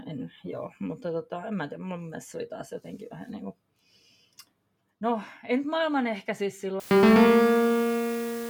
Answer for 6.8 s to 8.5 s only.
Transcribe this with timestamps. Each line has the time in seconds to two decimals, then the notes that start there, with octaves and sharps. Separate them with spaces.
6.91 G3
7.03 A3
7.16 A#3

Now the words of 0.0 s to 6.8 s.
En, joo, mutta tota, en mä tiedä, mun mielestä se oli taas jotenkin vähän niin kuin No, en maailman ehkä siis